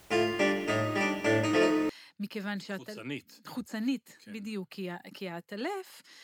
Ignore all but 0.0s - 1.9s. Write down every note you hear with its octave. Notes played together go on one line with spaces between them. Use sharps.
A2 F4
G3 D4
A2 D#4
G3
D4
A2 D4
D#4
F3 A3
D#4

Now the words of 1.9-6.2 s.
מכיוון שהטלף... חוצנית. חוצנית, כן. בדיוק, כי, כי האטלף,